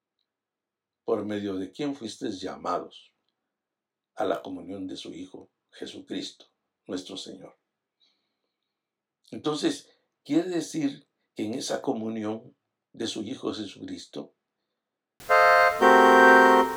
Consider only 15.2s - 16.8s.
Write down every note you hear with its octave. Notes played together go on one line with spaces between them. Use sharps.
A4 C5 D#5 F5
A3 C4 F#4 G4 A#4 G6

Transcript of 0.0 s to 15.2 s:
por medio de quien fuisteis llamados a la comunión de su Hijo Jesucristo, nuestro Señor. Entonces, Quiere decir que en esa comunión de su Hijo Jesucristo,